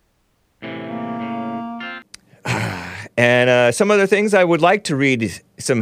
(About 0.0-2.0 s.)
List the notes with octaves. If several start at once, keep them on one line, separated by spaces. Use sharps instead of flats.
A2 C3 E3
A#3
A2 C#3
C4 F4